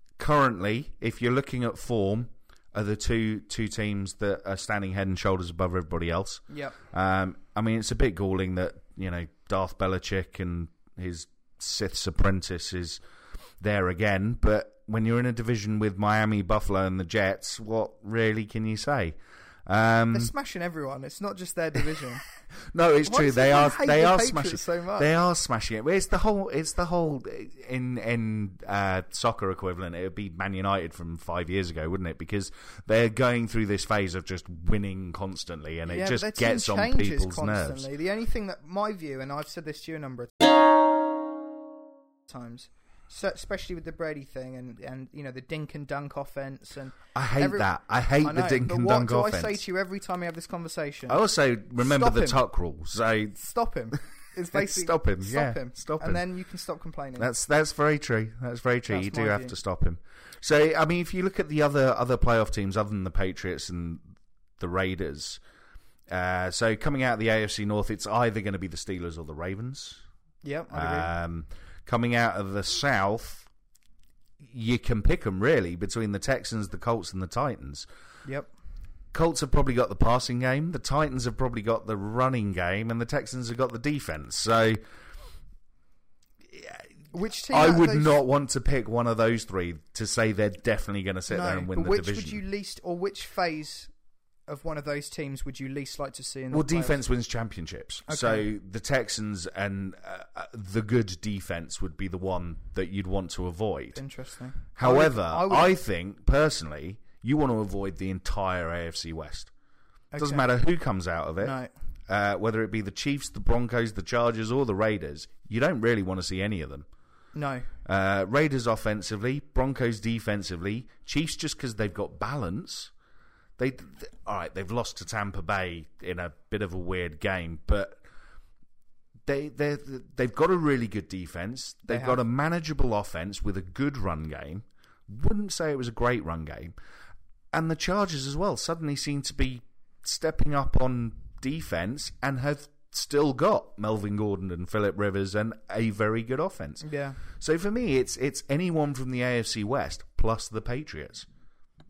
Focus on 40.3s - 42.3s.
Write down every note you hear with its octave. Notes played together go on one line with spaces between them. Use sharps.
C#4 D#4 F5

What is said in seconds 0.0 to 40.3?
currently, if you're looking at form, are the two two teams that are standing head and shoulders above everybody else. Yep. Um, I mean, it's a bit galling that you know Darth Belichick and his Sith's apprentice is there again, but when you're in a division with Miami, Buffalo, and the Jets, what really can you say? Um, They're smashing everyone. It's not just their division. no, it's Why true. They are they the are Patriots smashing so much? They are smashing it. It's the whole. It's the whole in in uh, soccer equivalent. It would be Man United from five years ago, wouldn't it? Because they're going through this phase of just winning constantly, and it yeah, but just gets on people's constantly. nerves. The only thing that my view, and I've said this to you a number of